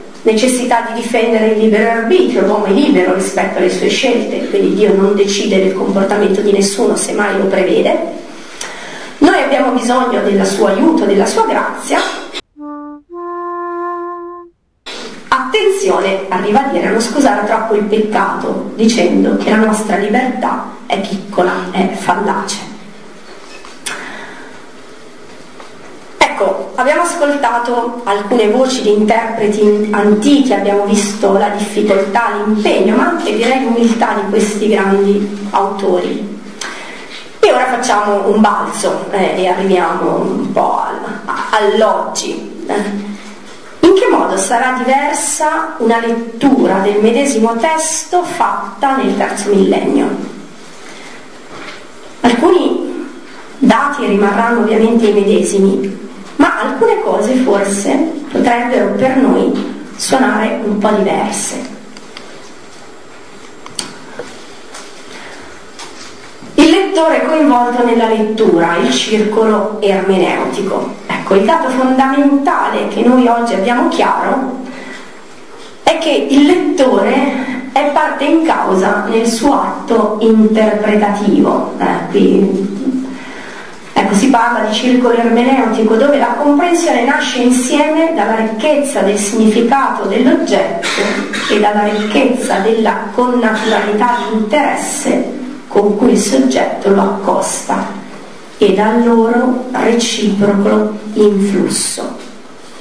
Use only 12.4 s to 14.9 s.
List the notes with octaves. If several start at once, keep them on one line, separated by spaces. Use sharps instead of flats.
D4
F4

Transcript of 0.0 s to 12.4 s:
necessità di difendere il libero arbitrio, l'uomo è libero rispetto alle sue scelte, quindi Dio non decide del comportamento di nessuno se mai lo prevede noi abbiamo bisogno del suo aiuto, della sua grazia.